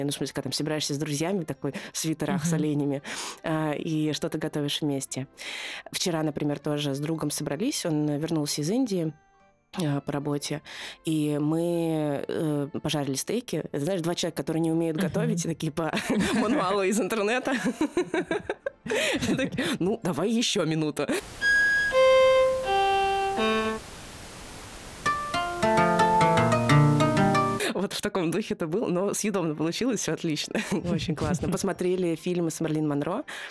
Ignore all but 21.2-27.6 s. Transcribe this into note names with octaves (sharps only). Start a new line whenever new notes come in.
G#6
C5
G4
A3
D5
F4
A3
F3
A4
E3
A#2
D#5
D3
D#4
G3
D5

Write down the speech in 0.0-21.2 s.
Ну, в смысле, когда там собираешься с друзьями, такой в свитерах mm-hmm. с оленями, а, и что-то готовишь вместе. Вчера, например, тоже с другом собрались. Он вернулся из Индии. Э, по работе, и мы э, пожарили стейки. Это, знаешь, два человека, которые не умеют готовить, uh-huh. такие по мануалу из интернета. Ну, давай еще минуту.